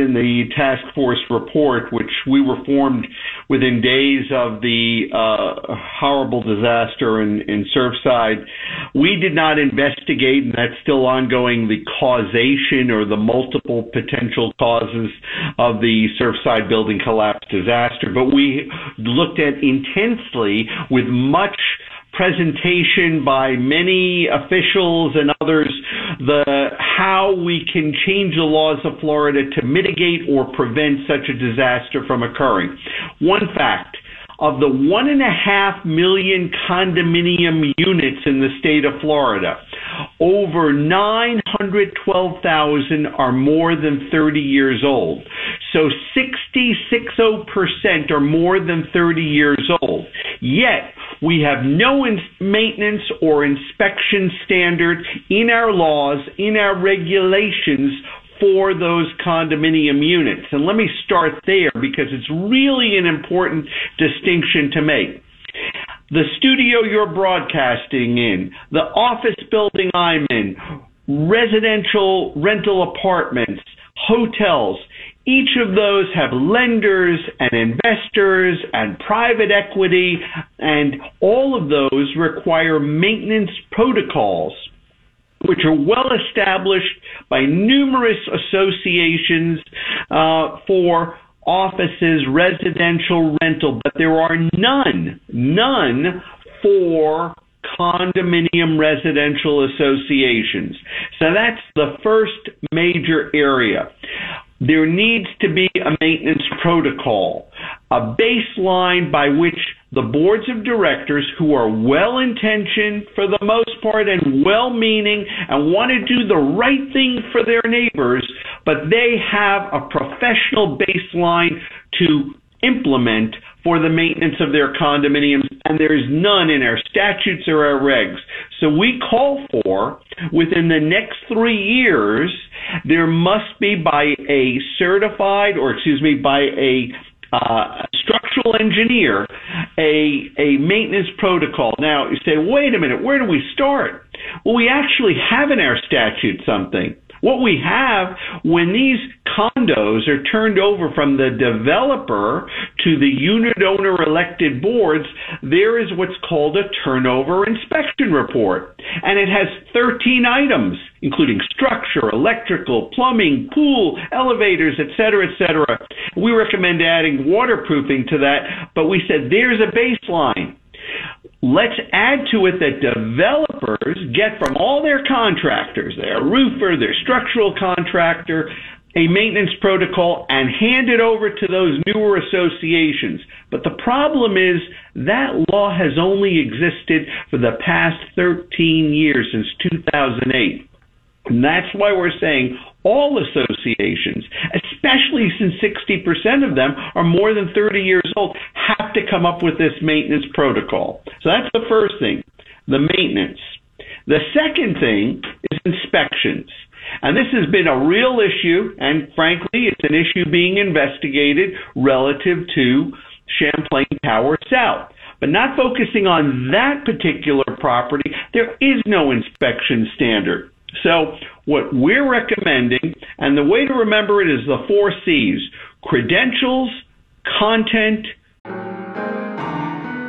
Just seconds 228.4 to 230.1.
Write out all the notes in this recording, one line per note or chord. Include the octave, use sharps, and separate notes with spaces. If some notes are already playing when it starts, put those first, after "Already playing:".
A2 F#3 G3
G#3 A#3 C4 D#4
E2 D3 A3 A#5 D6
B3